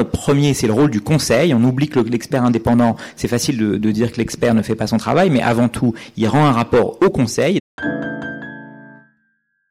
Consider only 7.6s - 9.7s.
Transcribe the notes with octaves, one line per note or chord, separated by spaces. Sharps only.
G6
C#3 E3 A3 D4 G#6
G6
G6
G#6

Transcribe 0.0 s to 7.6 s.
Le premier, c'est le rôle du conseil. On oublie que l'expert indépendant, c'est facile de, de, dire que l'expert ne fait pas son travail, mais avant tout, il rend un rapport au conseil.